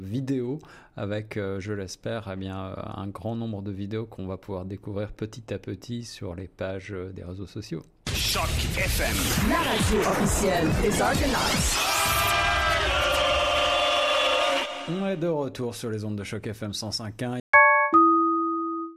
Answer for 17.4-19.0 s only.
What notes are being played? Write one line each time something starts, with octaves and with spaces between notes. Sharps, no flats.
D5 A5 C#6 G#6 C#7
E4 D#6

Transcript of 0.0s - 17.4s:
vidéo avec, euh, je l'espère, eh bien, un grand nombre de vidéos qu'on va pouvoir découvrir petit à petit sur les pages des réseaux sociaux. Choc FM. La radio officielle des Argonauts. On est de retour sur les ondes de choc FM 105.1.